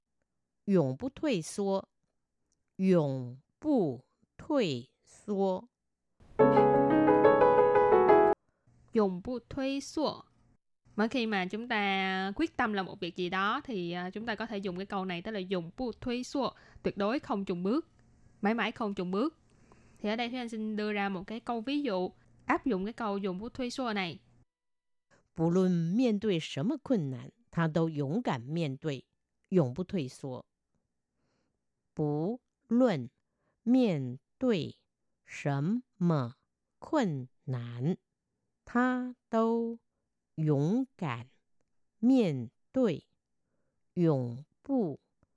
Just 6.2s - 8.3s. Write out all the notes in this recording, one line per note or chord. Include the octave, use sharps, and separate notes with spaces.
C#3 G#3 B3 A4 C#5
G#4 B4
C#4
D#4
G#4 B4
A4 C#5
G#4 B4
G#4 B4
G#4 B4
F#4 A4
E4 G#4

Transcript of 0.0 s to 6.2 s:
dũng bù thuy xua dũng bù thuy xua